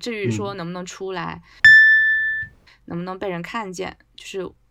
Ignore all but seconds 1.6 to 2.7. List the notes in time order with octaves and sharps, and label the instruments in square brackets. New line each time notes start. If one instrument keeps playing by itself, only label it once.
[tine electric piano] A6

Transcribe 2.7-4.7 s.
能不能被人看见，就是